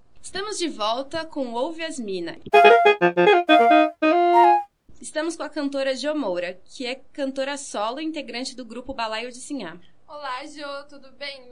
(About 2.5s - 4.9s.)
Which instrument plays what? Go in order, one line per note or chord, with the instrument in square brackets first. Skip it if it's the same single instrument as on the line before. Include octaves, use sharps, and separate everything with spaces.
[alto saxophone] G#4 [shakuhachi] F5
[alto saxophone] G#4
A#4
G#4
F3
F3
G#4
F4
[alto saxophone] D#4 [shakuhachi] F5
[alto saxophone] A#3
D#4
D#4
F4
[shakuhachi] A#5
G#5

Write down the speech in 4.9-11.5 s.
Estamos com a cantora Jo Moura, que é cantora solo e integrante do grupo Balaio de Sinhá. Olá, Jo, tudo bem?